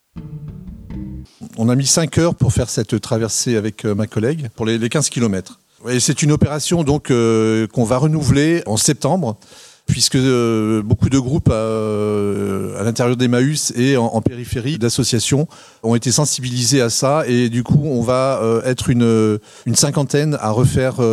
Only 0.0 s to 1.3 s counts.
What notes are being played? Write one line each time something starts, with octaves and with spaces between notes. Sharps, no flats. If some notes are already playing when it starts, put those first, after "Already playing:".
D3 D#3
F#2
D2
C2 D#4